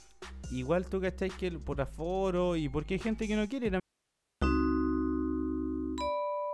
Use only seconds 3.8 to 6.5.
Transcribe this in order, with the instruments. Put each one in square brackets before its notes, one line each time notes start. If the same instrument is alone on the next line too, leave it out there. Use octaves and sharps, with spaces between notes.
[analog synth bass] C#2 [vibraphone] C4 D#4 F#4
[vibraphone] D5 B5